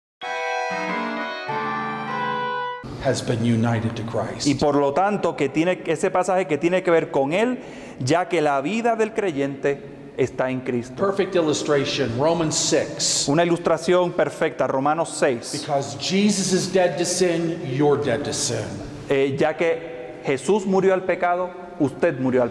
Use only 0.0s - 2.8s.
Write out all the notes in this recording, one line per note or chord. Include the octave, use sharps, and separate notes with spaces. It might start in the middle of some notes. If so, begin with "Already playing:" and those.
F#4 B4 E5 G5 G#5
F#3 D#4
A#3 D4 E4 G#4 D5 C6
C#4 F#4 D#5
C#3 A3 D4 A4 C5 G5
G#4 B4 C5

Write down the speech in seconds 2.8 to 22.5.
has been united to Christ. y por lo tanto que tiene ese pasaje que tiene que ver con él, ya que la vida del creyente está en Cristo. Perfect illustration, Romans 6. Una ilustración perfecta, Romanos 6, Because Jesus is dead to sin, you're dead to sin. Eh, ya que Jesús murió al pecado, usted murió al